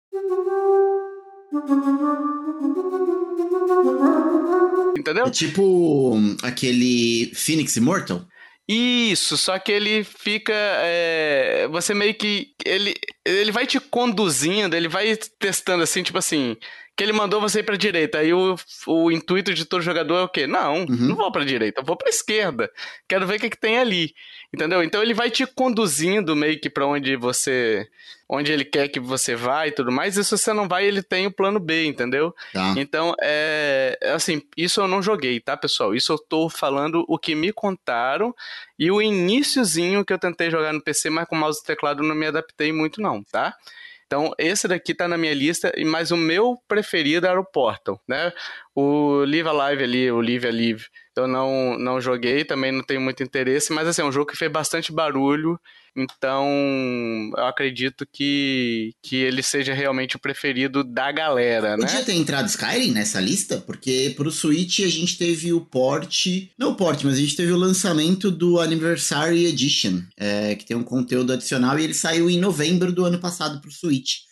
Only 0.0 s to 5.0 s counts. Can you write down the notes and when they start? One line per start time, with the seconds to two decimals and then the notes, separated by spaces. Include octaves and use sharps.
0.13 G4
0.28 F#4
0.43 G4
1.52 D4
1.67 C#4
1.82 C#4
1.98 D4
2.44 D#4
2.59 C#4
2.75 F#4
2.90 F#4
3.06 F4
3.37 F4
3.52 F#4
3.67 F#4
3.83 C4
3.98 C#4
4.06 E4
4.13 D#4
4.29 F4
4.45 F4
4.52 F#4
4.75 F#4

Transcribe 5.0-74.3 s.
Entendeu? É tipo hum, aquele Phoenix Immortal? Isso, só que ele fica. É, você meio que. Ele, ele vai te conduzindo, ele vai testando assim, tipo assim que ele mandou você ir pra direita. Aí o, o intuito de todo jogador é o quê? Não, uhum. não vou pra direita, vou pra esquerda. Quero ver o que, que tem ali. Entendeu? Então ele vai te conduzindo meio que pra onde você. onde ele quer que você vá e tudo mais. E se você não vai, ele tem o plano B, entendeu? Tá. Então, é. Assim, isso eu não joguei, tá, pessoal? Isso eu tô falando o que me contaram. E o iníciozinho que eu tentei jogar no PC, mas com mouse e teclado não me adaptei muito, não, tá? Então, esse daqui tá na minha lista, mas o meu preferido era o Portal, né? O Live Alive ali, o Live Alive, eu não, não joguei, também não tenho muito interesse, mas assim, é um jogo que fez bastante barulho, então eu acredito que, que ele seja realmente o preferido da galera, né? Podia ter entrado Skyrim nessa lista, porque pro Switch a gente teve o port, não o port, mas a gente teve o lançamento do Anniversary Edition, é, que tem um conteúdo adicional e ele saiu em novembro do ano passado pro Switch.